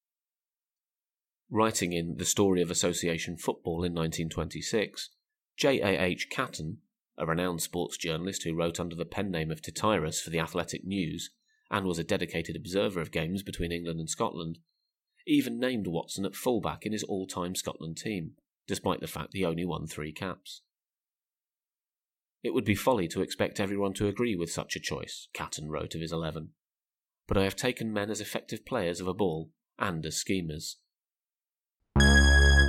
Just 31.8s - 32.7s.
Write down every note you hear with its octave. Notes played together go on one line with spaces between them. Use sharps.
C#2 G#6